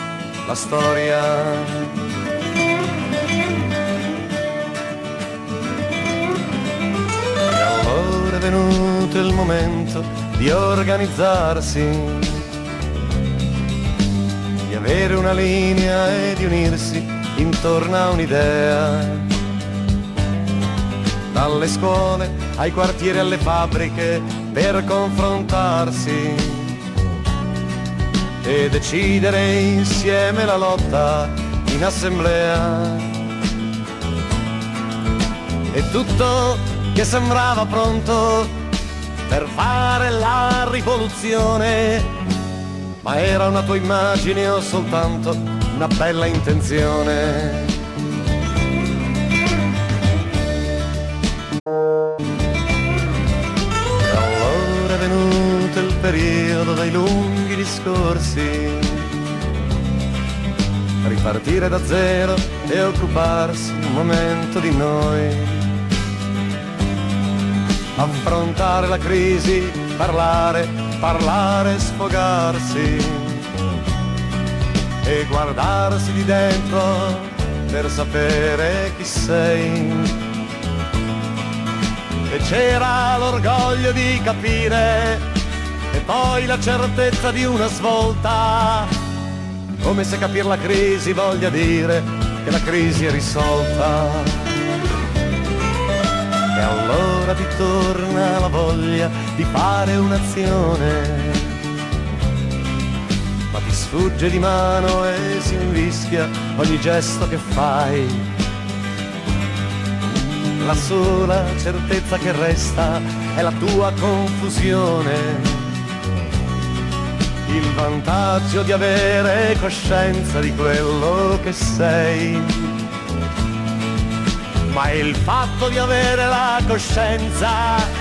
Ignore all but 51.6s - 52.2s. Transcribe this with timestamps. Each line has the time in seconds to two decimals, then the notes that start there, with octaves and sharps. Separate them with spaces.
51.66 D#3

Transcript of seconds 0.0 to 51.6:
la storia. E allora è venuto il momento di organizzarsi, di avere una linea e di unirsi intorno a un'idea. Dalle scuole ai quartieri alle fabbriche per confrontarsi e decidere insieme la lotta in assemblea. E tutto che sembrava pronto per fare la rivoluzione, ma era una tua immagine o soltanto una bella intenzione.